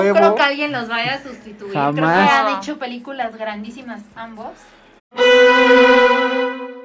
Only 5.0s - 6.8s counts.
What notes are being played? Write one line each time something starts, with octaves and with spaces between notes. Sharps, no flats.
B3 C4 B4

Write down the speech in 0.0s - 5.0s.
nuevo. creo que alguien los vaya a sustituir. Creo que han hecho películas grandísimas ambos